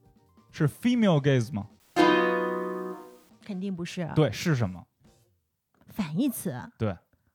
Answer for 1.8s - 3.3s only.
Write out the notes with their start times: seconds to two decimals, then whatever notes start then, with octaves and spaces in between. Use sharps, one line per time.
1.96 F#3 B3 D#4 F4